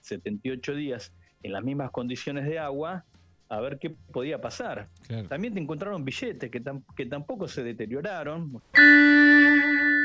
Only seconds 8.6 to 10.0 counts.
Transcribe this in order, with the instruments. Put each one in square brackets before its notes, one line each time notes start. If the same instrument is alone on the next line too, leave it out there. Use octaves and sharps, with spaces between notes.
[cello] D4 [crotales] F#6 A6 B6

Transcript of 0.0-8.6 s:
78 días en las mismas condiciones de agua, a ver qué podía pasar. También te encontraron billetes que, que tampoco se deterioraron, o